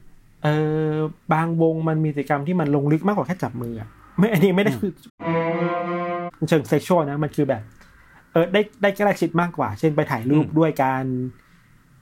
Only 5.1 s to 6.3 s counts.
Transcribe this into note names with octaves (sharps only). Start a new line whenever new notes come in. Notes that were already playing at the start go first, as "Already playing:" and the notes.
E3
F3
F3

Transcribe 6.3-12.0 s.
เชิง sexual นะมันคือแบบ เออได้ได้ใกล้ชิดมากกว่า เช่นไปถ่ายรูปอืมด้วยการ